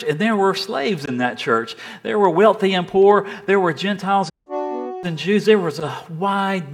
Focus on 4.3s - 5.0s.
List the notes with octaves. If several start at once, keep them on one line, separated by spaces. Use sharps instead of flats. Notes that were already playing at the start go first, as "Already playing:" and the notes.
D4 F#4
B3